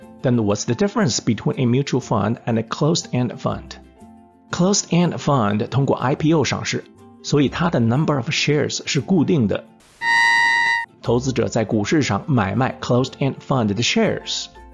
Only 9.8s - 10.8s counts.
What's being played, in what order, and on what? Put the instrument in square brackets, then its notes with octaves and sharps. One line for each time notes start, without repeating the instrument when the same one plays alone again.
[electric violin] A#5 B6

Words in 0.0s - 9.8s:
Then what's the difference between a mutual fund and a closed-end fund? Closed-end fund 通过 IPO 上市，所以它的 number of shares 是固定的，